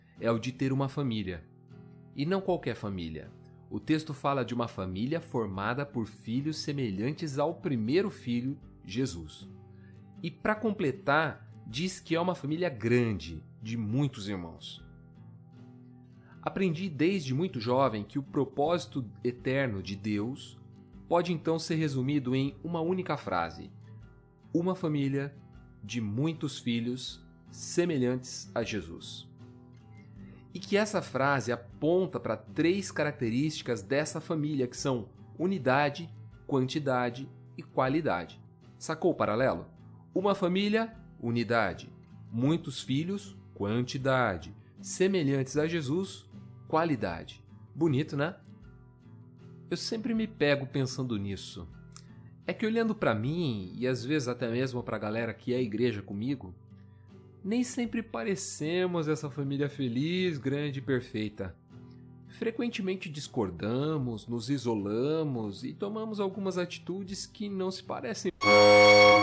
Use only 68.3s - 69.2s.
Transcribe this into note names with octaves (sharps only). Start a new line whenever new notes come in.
G#2 C#6